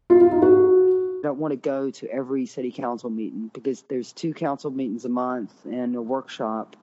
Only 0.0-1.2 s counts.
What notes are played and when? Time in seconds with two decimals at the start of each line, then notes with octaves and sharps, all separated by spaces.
0.10 F4
0.21 F4
0.31 D#4
0.42 F#4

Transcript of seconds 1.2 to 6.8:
don't want to go to every city council meeting because there's two council meetings a month and a workshop